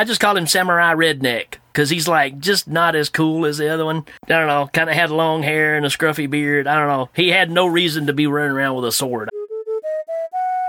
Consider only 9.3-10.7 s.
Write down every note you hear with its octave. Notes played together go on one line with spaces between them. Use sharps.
G#4
A4
A4
D#5
E5
F#5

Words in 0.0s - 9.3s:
I just called him Samurai Redneck because he's like just not as cool as the other one. I don't know. Kind of had long hair and a scruffy beard. I don't know. He had no reason to be running around with a sword.